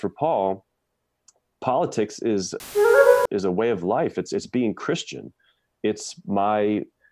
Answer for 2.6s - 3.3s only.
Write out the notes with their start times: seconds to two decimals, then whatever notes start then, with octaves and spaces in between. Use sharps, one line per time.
2.75 G#4
2.84 A#4
2.94 C#5
3.05 B4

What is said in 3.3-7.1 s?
is a way of life. It's it's being Christian. It's my